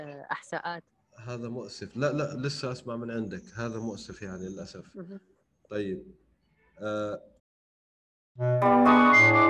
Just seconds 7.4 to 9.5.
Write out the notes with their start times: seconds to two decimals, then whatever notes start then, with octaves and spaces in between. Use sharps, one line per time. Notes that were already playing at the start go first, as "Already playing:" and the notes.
8.38 B2
8.62 G3 B3 D5
8.85 G#3 D4 C#6 D#6
9.12 A2 C7
9.34 D6